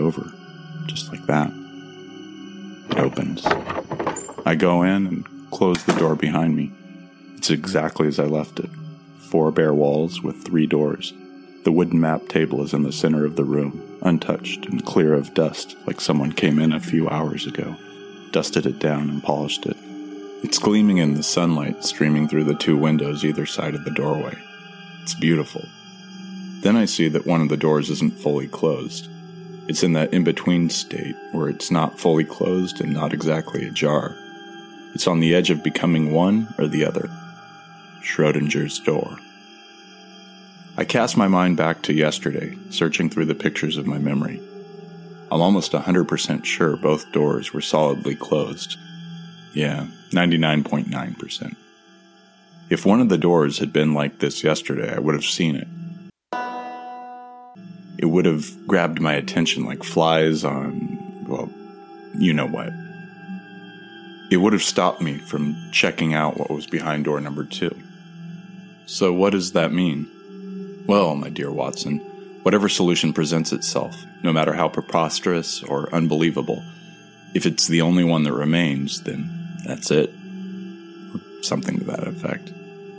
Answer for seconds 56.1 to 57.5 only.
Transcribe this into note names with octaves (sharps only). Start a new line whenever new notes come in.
B3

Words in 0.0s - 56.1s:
over. Just like that. It opens. I go in and close the door behind me. It's exactly as I left it four bare walls with three doors. The wooden map table is in the center of the room, untouched and clear of dust, like someone came in a few hours ago, dusted it down, and polished it. It's gleaming in the sunlight streaming through the two windows either side of the doorway. It's beautiful. Then I see that one of the doors isn't fully closed. It's in that in between state where it's not fully closed and not exactly ajar. It's on the edge of becoming one or the other. Schrodinger's door. I cast my mind back to yesterday, searching through the pictures of my memory. I'm almost 100% sure both doors were solidly closed. Yeah, 99.9%. If one of the doors had been like this yesterday, I would have seen it.